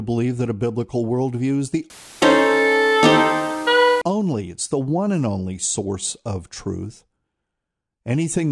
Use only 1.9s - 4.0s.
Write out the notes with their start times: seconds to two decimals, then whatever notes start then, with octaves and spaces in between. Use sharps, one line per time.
2.22 C#4 D#4 A4 C5
3.03 D#4 G4 C5
3.67 B4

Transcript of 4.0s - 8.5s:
only, it's the one and only source of truth. Anything